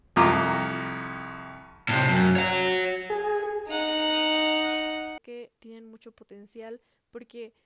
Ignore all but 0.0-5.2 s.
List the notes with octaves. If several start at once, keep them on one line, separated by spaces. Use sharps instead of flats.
C2 F2 F4 A#5 D6
A2 C3
F#2
C#5 F#5
G#4
D#4 F#5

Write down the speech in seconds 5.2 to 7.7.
que tienen mucho potencial porque